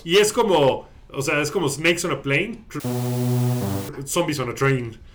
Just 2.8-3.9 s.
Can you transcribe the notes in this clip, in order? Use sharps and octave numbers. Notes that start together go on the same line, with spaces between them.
B2
G2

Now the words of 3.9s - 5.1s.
Zombies on a Train.